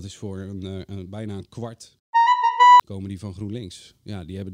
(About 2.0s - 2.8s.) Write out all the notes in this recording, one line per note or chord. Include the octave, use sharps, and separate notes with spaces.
A#5
B5
A#5
B5